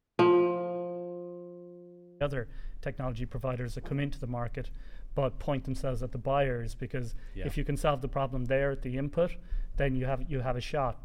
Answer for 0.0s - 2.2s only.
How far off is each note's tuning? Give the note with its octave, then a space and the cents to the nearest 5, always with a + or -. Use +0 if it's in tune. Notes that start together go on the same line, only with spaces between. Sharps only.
F3 +10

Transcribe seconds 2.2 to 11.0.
other technology providers that come into the market, but point themselves at the buyers because yeah. if you can solve the problem there at the input, then you have you have a shot.